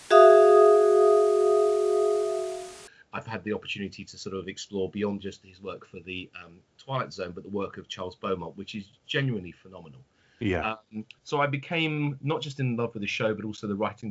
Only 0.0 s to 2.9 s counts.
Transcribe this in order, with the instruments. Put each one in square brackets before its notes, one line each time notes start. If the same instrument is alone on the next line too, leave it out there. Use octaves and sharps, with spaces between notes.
[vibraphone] F#4 G#4 E5 F5 D#6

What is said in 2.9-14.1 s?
I've had the opportunity to sort of explore beyond just his work for the um, Twilight Zone, but the work of Charles Beaumont, which is genuinely phenomenal. Yeah. Um, so I became not just in love with the show, but also the writing